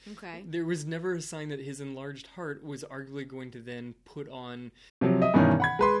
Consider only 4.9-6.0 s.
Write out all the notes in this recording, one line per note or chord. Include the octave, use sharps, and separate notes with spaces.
C3 F3 F#3
D#5 E5 D#6
G2 B2 D#3 E3 C#4 D#4
F#5 B5 G#6
G#3 B4 C6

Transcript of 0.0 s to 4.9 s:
Okay. There was never a sign that his enlarged heart was arguably going to then put on